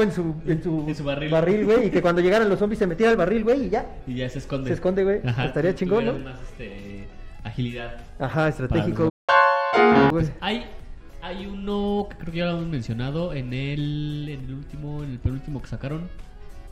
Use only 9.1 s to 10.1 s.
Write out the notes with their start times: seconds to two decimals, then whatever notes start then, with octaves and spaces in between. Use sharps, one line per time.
9.29 C#5 F5 A5 C6 F#6 G6
9.73 A#3 F4 G#4 A#4 F5 F#5
9.91 D2 C#3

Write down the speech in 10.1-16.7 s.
güey. Hay, hay uno que creo que ya lo hemos mencionado en el, en el último, en el penúltimo que sacaron,